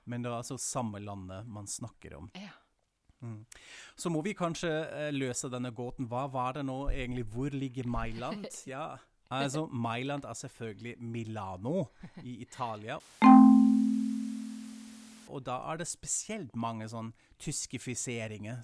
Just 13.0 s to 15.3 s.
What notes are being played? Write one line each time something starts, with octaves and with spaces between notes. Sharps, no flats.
A3 C4 G5